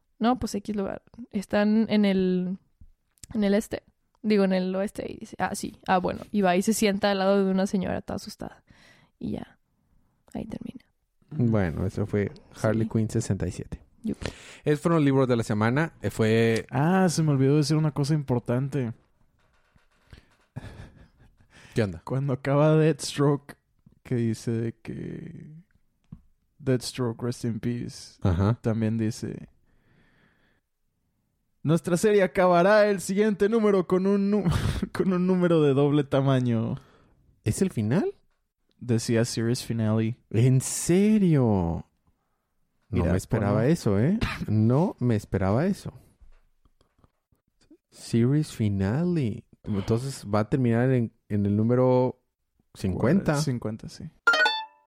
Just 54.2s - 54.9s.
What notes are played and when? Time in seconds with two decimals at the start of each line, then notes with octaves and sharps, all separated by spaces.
54.27 F6
54.33 D#5
54.39 F#6
54.45 A5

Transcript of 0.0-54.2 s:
No, pues X lugar. Están en el. En el este. Digo, en el oeste. Y dice: Ah, sí. Ah, bueno. Y va y se sienta al lado de una señora toda asustada. Y ya. Ahí termina. Bueno, eso fue Harley Sí. Quinn 67. Yup. Esos fueron los libros de la semana. Eh, Fue. Ah, se me olvidó decir una cosa importante. ¿Qué onda? Cuando acaba Deathstroke, que dice que Deathstroke, rest in peace, Ajá. también dice... Nuestra serie acabará el siguiente número con un, con un número de doble tamaño. ¿Es el final? Decía Series Finale. ¿En serio? No Mira, me esperaba eso, ¿eh? No me esperaba eso. Series finale. Entonces va a terminar en, en el número 50. 50, sí.